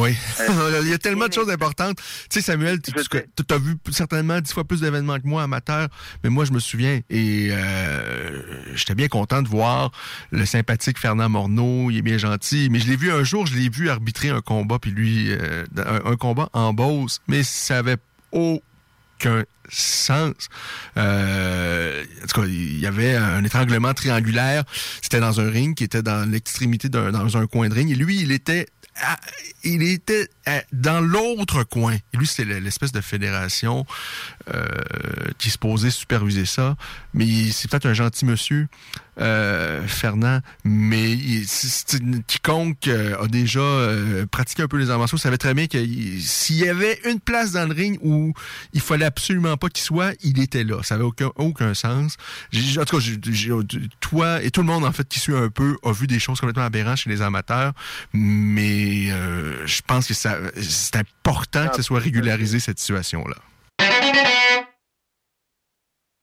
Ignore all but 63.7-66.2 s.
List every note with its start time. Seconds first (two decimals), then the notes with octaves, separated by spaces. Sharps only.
63.81 G3
63.91 B3
64.02 C#4
64.14 C#4
64.25 B3